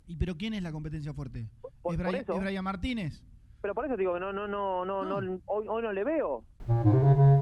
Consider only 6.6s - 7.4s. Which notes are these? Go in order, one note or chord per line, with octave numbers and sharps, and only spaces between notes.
A#2
G#2
C3
C#3
C#3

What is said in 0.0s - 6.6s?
¿Y pero quién es la competencia fuerte? Por- ¿Es, por Brian, eso. es Brian Martínez? Pero por eso digo que no, no, no, no, no, No. hoy, hoy no le veo.